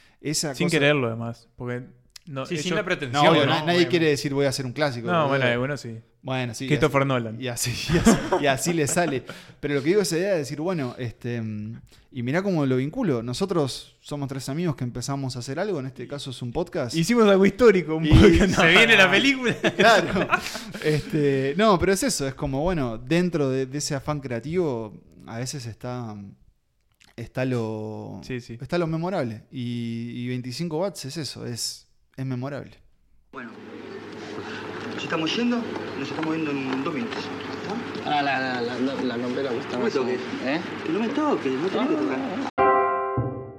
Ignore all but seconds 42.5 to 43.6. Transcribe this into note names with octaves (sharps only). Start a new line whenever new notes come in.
G4 C5 E5 F5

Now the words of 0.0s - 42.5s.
esa Sin cosa- quererlo, además. Porque no, Sí, sin la pretensión, No, obvio, ¿no? na- nadie quiere decir voy a hacer un clásico. No, bueno, bueno, sí. Bueno, sí. y Christopher así- Nolan. Y así, y así, y así le sale. Pero lo que digo es esa idea de decir, bueno, este. Y mirá cómo lo vinculo. Nosotros somos tres amigos que empezamos a hacer algo, en este caso es un podcast. Hicimos algo histórico. Un Y- podcast. Se viene la película. Claro. Este, no, pero es eso, es como, bueno, dentro de, de ese afán creativo, a veces está. Está lo. Sí, sí. Está lo memorable. Y, y 25 watts es eso, es, es memorable. Bueno, si estamos yendo, nos estamos viendo en dos minutos. Ah, la, la, la, la, la campera me está No me toques. ¿Eh? Que no me toques, no tenés que tocar.